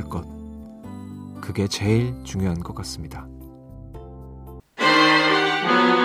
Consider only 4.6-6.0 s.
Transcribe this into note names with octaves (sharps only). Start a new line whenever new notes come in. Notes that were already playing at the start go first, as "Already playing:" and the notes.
D#3 D4 C5 B5 C6
G4 F#5
F3 F#3 B3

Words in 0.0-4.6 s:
것, 그게 제일 중요한 것 같습니다.